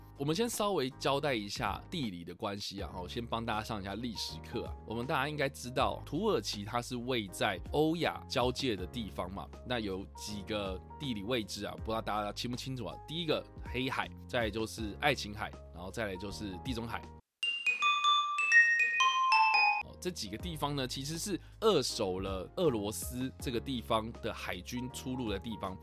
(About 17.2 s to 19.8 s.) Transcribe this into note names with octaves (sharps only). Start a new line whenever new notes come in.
F7
D#7
D6
D6
E7
A#6
D#7
C6
A5
G#5